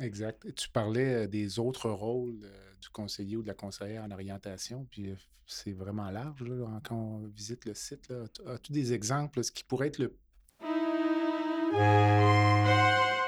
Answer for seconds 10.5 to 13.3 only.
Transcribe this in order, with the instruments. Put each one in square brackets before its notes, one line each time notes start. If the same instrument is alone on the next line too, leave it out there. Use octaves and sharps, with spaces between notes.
[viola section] D#4 E4
[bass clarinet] G#2 [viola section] G#4 G#5
[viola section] C6
C5 F#5 C6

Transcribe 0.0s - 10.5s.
Exact. Tu parlais des autres rôles du conseiller ou de la conseillère en orientation, puis c'est vraiment large. quand on visite le site, as-tu des exemples, ce qui pourrait être le